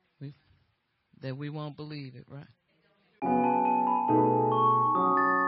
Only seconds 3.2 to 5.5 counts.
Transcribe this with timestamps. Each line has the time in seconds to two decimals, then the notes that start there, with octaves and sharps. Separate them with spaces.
3.22 C#3 F#3 B3 G#5
3.44 A5
3.65 A5
3.87 B5
4.08 B2 A3 D#4 G#4 B4 A5
4.52 C#6
4.95 F#3 C#4 F#4 D#6
5.17 A6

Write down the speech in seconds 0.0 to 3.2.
that we won't believe it, right?